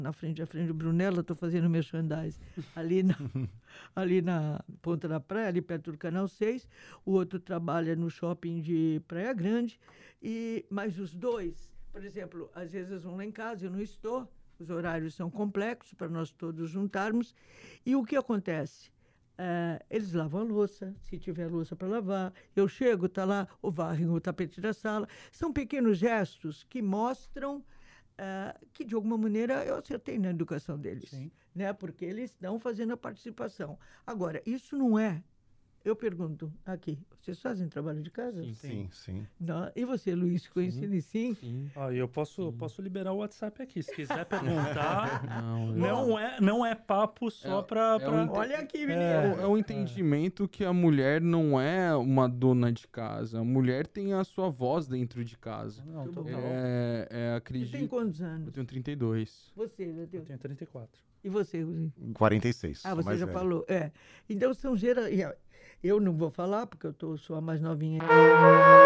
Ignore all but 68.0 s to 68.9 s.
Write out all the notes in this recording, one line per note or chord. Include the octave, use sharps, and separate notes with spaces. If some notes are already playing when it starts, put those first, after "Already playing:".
Already playing: E3
A#4
C#5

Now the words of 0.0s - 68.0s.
na frente, à frente do Brunella, estou fazendo merchandise, ali na, ali na Ponta da Praia, ali perto do Canal 6. O outro trabalha no shopping de Praia Grande. E, mas os dois, por exemplo, às vezes eles vão lá em casa, eu não estou, os horários são complexos para nós todos juntarmos. E o que acontece? Uh, eles lavam a louça, se tiver louça para lavar. Eu chego, está lá, o varrem o tapete da sala. São pequenos gestos que mostram uh, que, de alguma maneira, eu acertei na educação deles. Sim. Né? Porque eles estão fazendo a participação. Agora, isso não é. Eu pergunto aqui, vocês fazem trabalho de casa? Sim. Sim, sim. Não. E você, Luiz, conhecido sim? Sim. Ó, eu posso, posso liberar o WhatsApp aqui. Se quiser perguntar, Não, não é, não é papo só É- pra. é pra- um- Olha aqui, menino. É, o- é o entendimento que a mulher não é uma dona de casa. A mulher tem a sua voz dentro de casa. Não, bom. É, é, Você tem acredito. quantos Eu anos? tenho 32. Você, já Eu tem... tenho 34. E você, Luiz? 46. Ah, você já velho. falou. É. Então são gerações. Eu não vou falar, porque eu tô, sou a mais novinha